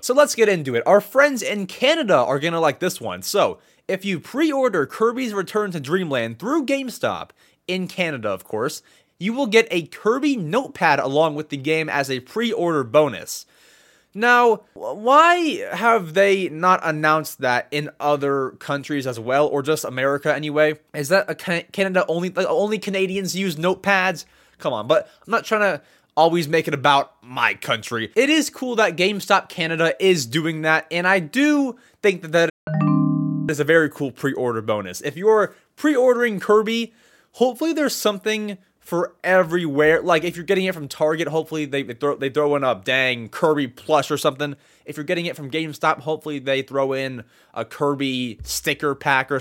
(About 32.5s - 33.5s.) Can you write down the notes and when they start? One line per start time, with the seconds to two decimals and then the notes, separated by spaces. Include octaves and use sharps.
32.67 D#3
32.74 G3
32.81 D4
32.87 C4